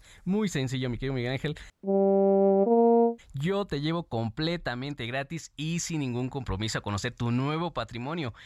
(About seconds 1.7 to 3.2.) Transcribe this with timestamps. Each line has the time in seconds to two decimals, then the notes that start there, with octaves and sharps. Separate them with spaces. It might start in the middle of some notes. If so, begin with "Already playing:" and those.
1.86 G3
2.66 A#3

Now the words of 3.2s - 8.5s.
Yo te llevo completamente gratis y sin ningún compromiso a conocer tu nuevo patrimonio.